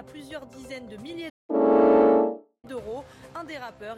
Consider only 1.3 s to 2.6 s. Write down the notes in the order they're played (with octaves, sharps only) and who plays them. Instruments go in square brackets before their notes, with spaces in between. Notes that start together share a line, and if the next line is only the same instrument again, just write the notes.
[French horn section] G#3 A#3 C#4 D4 E4 A4